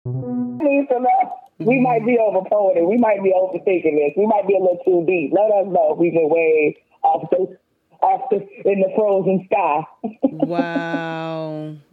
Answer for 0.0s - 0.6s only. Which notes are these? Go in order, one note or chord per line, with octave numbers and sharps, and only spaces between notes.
B2
C3
B3